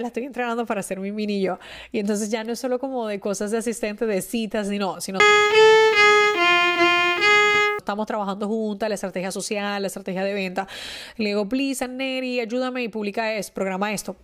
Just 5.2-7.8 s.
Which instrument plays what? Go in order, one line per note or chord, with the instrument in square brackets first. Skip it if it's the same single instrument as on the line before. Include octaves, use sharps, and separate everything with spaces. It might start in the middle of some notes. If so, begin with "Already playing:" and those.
Already playing: [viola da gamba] G#4
A4
G#4
F4
F4
G#4